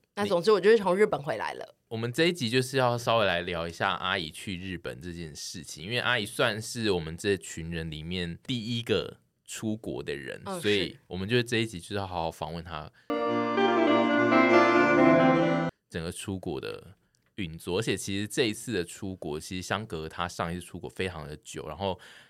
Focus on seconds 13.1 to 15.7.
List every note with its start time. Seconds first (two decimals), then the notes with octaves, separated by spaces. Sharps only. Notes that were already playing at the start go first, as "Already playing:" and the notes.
Already playing: A#3 D4
13.28 A#2
13.56 A#3 G4
13.67 F4
13.77 E4
13.86 A#2 D4
14.09 D4
14.16 A#2
14.31 C4 E4
14.45 A#2
14.52 D4 F4
14.75 D2 D4 F4
14.97 C4 E4
15.04 E3
15.19 C4
15.34 E3
15.41 D4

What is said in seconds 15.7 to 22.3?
整个出国的运作。而且其实这一次的出国，其实相隔她上一次出国非常的久，然后